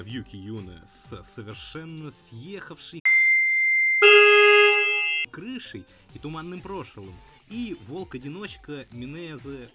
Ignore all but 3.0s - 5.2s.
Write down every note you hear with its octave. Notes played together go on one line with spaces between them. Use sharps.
C7
G#4 F6 E7 F7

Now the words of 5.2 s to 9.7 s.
крышей и туманным прошлым, и волк-одиночка Минезе